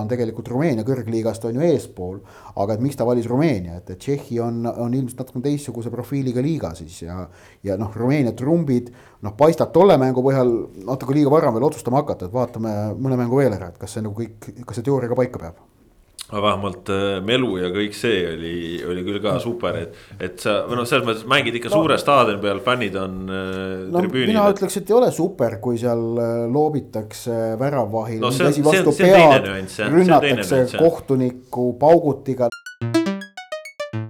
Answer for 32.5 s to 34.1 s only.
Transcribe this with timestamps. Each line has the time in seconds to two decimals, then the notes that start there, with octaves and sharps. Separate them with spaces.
32.52 F6
32.66 F#6
32.82 A#2
32.94 E4
33.06 G3
33.21 G#6
33.37 F#5
33.52 D#5
33.65 C#7
33.80 D5
33.93 A2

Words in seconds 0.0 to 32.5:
on tegelikult Rumeenia kõrgliigast on ju eespool. aga et miks ta valis Rumeenia, et, et Tšehhi on, on ilmselt natukene teistsuguse profiiliga liiga siis ja. ja noh, Rumeenia trumbid, noh paistab tolle mängu põhjal natuke liiga vara veel otsustama hakata, et vaatame mõne mängu veel ära, et kas see nagu kõik, kas see teooria ka paika peab aga vähemalt äh, melu ja kõik see oli, oli küll ka super, et, et sa või noh, selles mõttes mängid ikka no, suure staadioni peal, fännid on äh, no, tribüünil. mina ütleks, et ei ole super, kui seal äh, loobitakse väravahil no,. rünnatakse kohtunikku paugutiga,